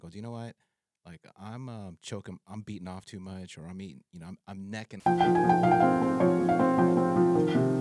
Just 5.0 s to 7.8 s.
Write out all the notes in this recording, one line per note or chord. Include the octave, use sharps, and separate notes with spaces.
F3 G5
G5
F3
G#5
F3
G5
F3 F5
G5
C4 F5
C4
F3 C#5
F3
F5
C4
F3 G5
C4
F3
D#3
C3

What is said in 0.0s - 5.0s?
and go, do you know what? Like I'm um, choking, I'm beating off too much, or I'm eating, you know, I'm, I'm necking